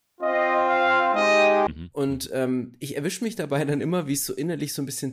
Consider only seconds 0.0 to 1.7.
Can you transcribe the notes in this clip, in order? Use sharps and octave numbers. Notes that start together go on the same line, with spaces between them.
C4 F4 D#5
F5
G#3 D#4 G4 D#5